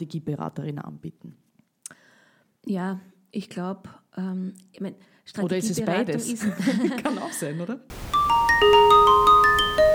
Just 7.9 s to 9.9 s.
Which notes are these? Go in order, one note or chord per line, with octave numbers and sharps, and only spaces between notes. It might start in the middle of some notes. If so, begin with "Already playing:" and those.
D6
A#5
A#6
G#4
A#5
D#6
C6
D#6
A6
G7
D#5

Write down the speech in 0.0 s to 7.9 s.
Strategieberaterin anbieten? Ja, ich glaube, ähm, ich mein, oder ist es beides? Ist, Kann auch sein, oder?